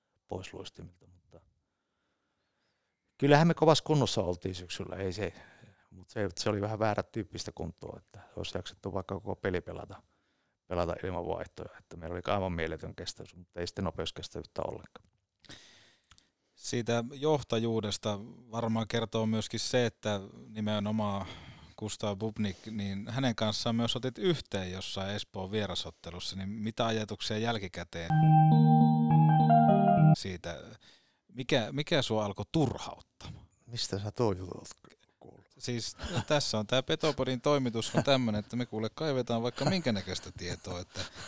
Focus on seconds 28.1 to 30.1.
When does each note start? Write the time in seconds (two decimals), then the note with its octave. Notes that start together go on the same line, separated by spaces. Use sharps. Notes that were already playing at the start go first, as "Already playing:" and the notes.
Already playing: D#3 G5
28.23 D#3
28.52 A#3
28.81 A#3
29.10 D#3 G#5
29.29 G5
29.40 A#3
29.50 F5
29.68 G3 D#5
29.88 F5
29.97 D#3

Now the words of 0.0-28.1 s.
pois luistimilta, mutta kyllähän me kovassa kunnossa oltiin syksyllä, ei se, mutta se, se oli vähän väärä tyyppistä kuntoa, että olisi jaksettu vaikka koko peli pelata, pelata ilman vaihtoja, että meillä oli aivan mieletön kestävyys, mutta ei sitten nopeuskestävyyttä ollenkaan. Siitä johtajuudesta varmaan kertoo myöskin se, että nimenomaan Gustav Bubnik, niin hänen kanssaan myös otit yhteen jossain Espoon vierasottelussa, niin mitä ajatuksia jälkikäteen